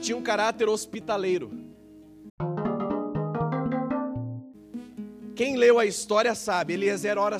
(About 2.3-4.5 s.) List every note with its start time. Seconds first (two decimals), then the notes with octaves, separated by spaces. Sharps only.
2.40 D#3 F3
2.57 G#3
2.65 G3 A#3
2.80 G3
2.90 G#3 D4
3.15 D#3 G#3
3.35 A#3
3.40 D#3
3.52 C4
3.66 A#3
3.72 C4
3.90 C4 D4
4.15 A#2